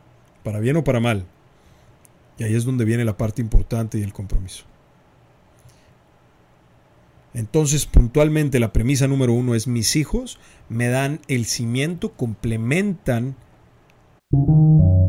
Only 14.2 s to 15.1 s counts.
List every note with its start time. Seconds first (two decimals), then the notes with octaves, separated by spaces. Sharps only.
14.33 C#3
14.48 D#3
14.79 F#2